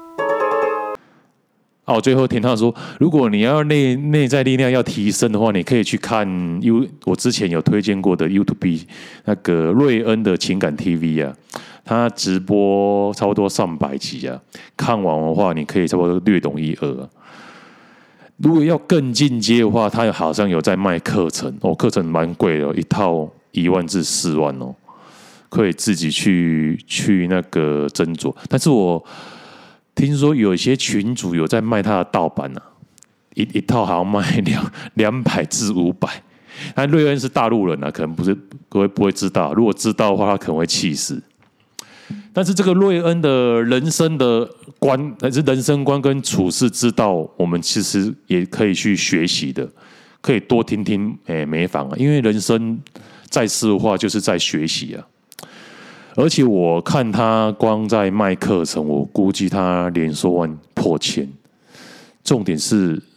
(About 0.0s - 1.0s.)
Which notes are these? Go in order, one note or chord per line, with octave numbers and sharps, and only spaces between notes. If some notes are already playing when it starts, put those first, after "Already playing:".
Already playing: E4
G#3 D#4 A4 C#5
A4 C#5
G#4 C5
A4 C#5
G#4 C5